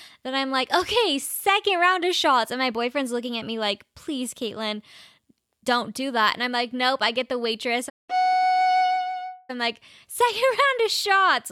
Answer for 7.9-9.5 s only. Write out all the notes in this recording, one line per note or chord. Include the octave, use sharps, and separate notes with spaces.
F#5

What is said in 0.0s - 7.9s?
Then I'm like, okay, second round of shots. And my boyfriend's looking at me like, please, Caitlin, don't do that. And I'm like, nope, I get the waitress.